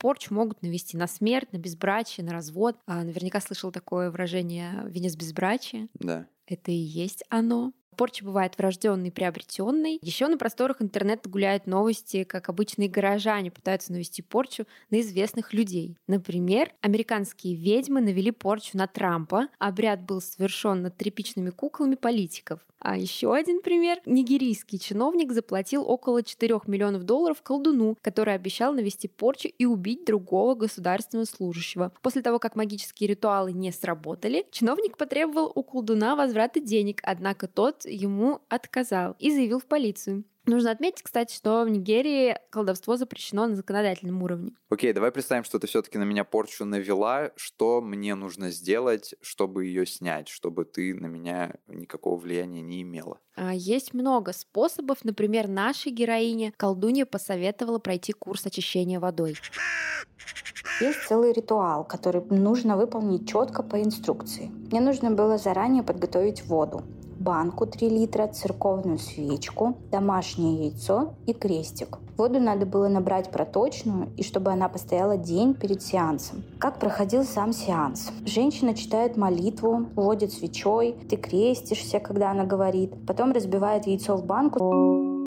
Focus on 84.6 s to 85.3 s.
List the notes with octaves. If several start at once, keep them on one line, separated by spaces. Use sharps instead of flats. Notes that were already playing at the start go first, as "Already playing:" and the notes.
Already playing: F#3
C#4